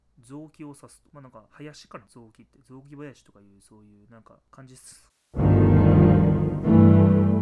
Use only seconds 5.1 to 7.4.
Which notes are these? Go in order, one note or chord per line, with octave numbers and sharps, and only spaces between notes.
G1 D2 D3 D#3 F3
G2 E3 A3